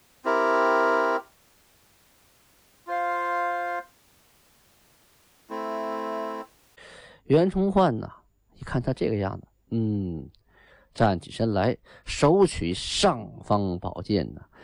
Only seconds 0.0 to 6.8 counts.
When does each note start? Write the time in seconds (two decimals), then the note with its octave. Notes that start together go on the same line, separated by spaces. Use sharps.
0.25 C4 E4 G4 A#4
2.87 F4 C5 F5
5.50 A3 C4 E4